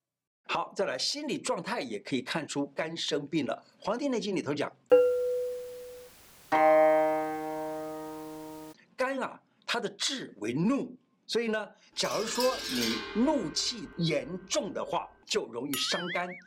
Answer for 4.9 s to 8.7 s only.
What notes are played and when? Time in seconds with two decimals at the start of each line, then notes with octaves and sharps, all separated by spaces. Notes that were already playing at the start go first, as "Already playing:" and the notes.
4.92 B4
6.52 D#3 C6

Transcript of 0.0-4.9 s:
好，再来，心理状态也可以看出肝生病了。《黄帝内经》里头讲，